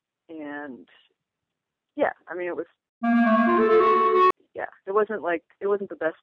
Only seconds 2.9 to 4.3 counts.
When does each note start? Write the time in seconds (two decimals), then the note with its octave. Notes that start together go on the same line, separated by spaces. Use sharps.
3.03 A#3
3.14 A#3
3.25 A3
3.36 A#3
3.47 F4
3.58 A4
3.69 A4
3.80 F#4
4.12 F#4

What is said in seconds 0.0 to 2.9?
and yeah, I mean, it was